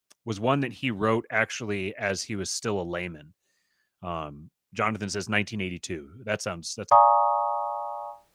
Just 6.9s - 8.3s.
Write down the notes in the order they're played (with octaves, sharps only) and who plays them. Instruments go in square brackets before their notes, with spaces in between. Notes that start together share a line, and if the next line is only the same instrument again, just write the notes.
[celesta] D5 F5 G#5 A#5 C#6 D#6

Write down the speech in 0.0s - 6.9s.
was one that he wrote actually as he was still a layman. Um, Jonathan says 1982. That sounds that